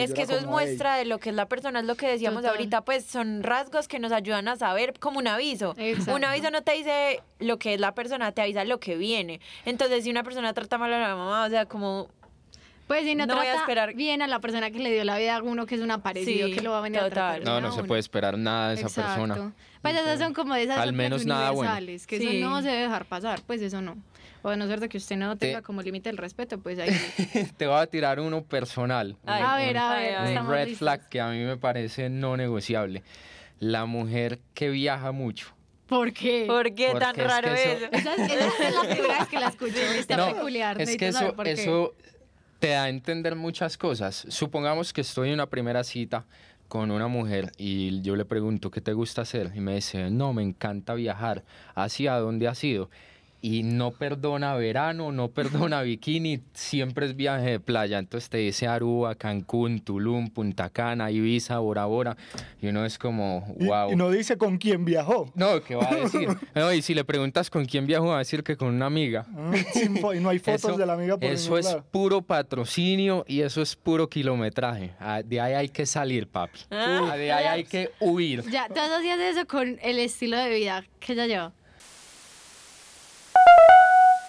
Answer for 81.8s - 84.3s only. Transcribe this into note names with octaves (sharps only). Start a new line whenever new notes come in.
F#5
F5
E5
F#5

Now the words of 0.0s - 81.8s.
Es que eso es muestra de lo que es la persona, es lo que decíamos ahorita, pues son rasgos que nos ayudan a saber como un aviso. Un aviso no te dice lo que es la persona, te avisa lo que viene. Entonces, si una persona trata mal a la mamá, o sea, como pues si no, trata voy a esperar bien a la persona que le dio la vida a uno que es un aparecido que lo va a venir a tratar. No, no se puede esperar nada de esa persona. Pues esas son como de esas Al menos nada universales, que eso no se debe dejar pasar, pues eso no. O a no ser de que usted no tenga como límite el respeto, pues ahí. Te voy a tirar uno personal. a ver, a ver. Un red flag que a mí me parece no negociable. La mujer que viaja mucho. ¿Por qué? ¿Por qué tan raro eso? Esa, es, la primera vez que la escucho. Está peculiar. Es que eso, eso te da a entender muchas cosas. Supongamos que estoy en una primera cita con una mujer y yo le pregunto qué te gusta hacer y me dice, no, me encanta viajar. ¿Hacia dónde has ido? Y no perdona verano, no perdona bikini, siempre es viaje de playa. Entonces te dice Aruba, Cancún, Tulum, Punta Cana, Ibiza, Bora Bora. Y uno es como, wow. Y, no dice con quién viajó. No, ¿qué va a decir? no, y si le preguntas con quién viajó, va a decir que con una amiga. Ah, y no hay fotos de la amiga por Eso es puro patrocinio y eso es puro kilometraje. Ah, de ahí hay que salir, papi. Ah. de ahí hay que huir. Ya, tú hacías eso con el estilo de vida que ella lleva.